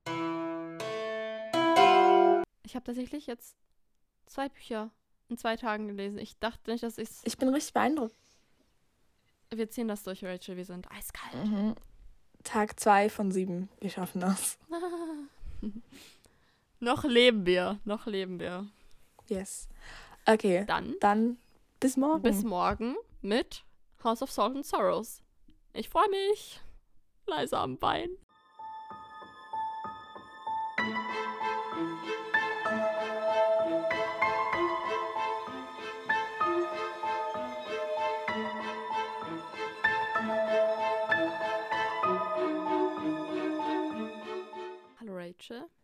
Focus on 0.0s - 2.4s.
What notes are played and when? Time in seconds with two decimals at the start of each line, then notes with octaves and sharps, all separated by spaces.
0.06 E3
0.80 A3
1.53 E4
1.76 G3 F4 E5 F#5